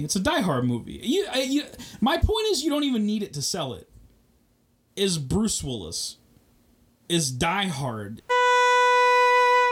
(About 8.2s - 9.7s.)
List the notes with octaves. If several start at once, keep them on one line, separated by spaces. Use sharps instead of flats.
B4